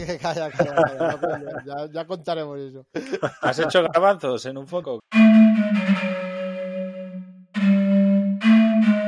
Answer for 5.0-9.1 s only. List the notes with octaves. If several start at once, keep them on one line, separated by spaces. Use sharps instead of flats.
A3
A3
G#3
F#3
G3
F#3
G#3
G3
A3
G#3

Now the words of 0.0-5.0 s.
calla, calla, ya, ya contaremos eso. ¿Has hecho garbanzos en un foco?